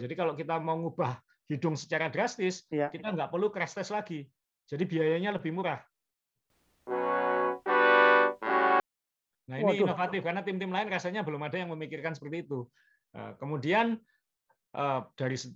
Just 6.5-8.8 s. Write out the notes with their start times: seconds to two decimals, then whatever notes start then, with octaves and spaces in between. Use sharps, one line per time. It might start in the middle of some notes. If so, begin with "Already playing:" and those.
6.87 B2 F#3 C#4 F#4 B4
7.65 G3 B3 D4 F#4 B4
8.43 A2 G3 C#4 F#4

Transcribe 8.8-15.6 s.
Nah ini Waduh. inovatif karena tim-tim lain rasanya belum ada yang memikirkan seperti itu. Eh, kemudian eh, dari